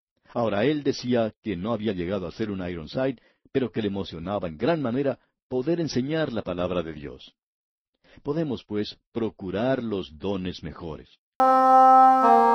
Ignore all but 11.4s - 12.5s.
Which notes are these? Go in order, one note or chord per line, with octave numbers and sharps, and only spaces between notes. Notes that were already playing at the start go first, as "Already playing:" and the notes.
Already playing: C4
A#3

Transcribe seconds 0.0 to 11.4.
Ahora él decía que no había llegado a ser un Ironside, pero que le emocionaba en gran manera poder enseñar la palabra de Dios. Podemos, pues, procurar los dones mejores.